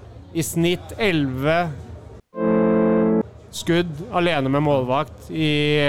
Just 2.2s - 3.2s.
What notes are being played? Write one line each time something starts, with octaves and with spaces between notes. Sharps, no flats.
F3 A3 C#4 E4 C5